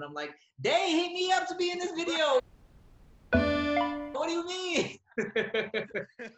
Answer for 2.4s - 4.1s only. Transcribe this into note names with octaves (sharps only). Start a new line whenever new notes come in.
E2 A3 D4 B4 D5
F5 B5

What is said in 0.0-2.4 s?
I'm like, they hit me up to be in this video.